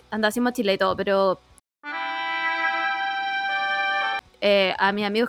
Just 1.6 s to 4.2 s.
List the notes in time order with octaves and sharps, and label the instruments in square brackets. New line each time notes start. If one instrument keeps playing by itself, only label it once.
[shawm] D4
[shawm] E4 [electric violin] G5
[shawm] D5
D5
D5
A4